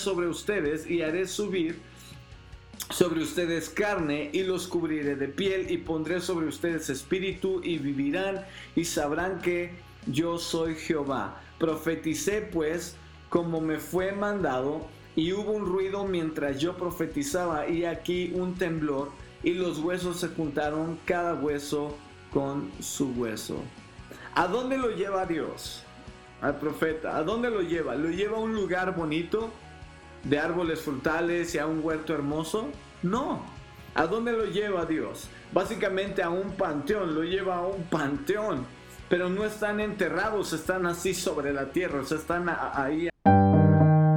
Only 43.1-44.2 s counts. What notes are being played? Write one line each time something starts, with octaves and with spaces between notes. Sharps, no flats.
G2 G5
D#3
D#3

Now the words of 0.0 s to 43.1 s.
sobre ustedes y haré subir sobre ustedes carne y los cubriré de piel y pondré sobre ustedes espíritu y vivirán y sabrán que yo soy Jehová. Profeticé pues como me fue mandado, y hubo un ruido mientras yo profetizaba, y aquí un temblor, y los huesos se juntaron, cada hueso con su hueso. ¿A dónde lo lleva Dios? Al profeta. ¿A dónde lo lleva? ¿Lo lleva a un lugar bonito? ¿De árboles frutales y a un huerto hermoso? No. ¿A dónde lo lleva Dios? Básicamente a un panteón. Lo lleva a un panteón pero no están enterrados, están así sobre la tierra, o sea, están ahí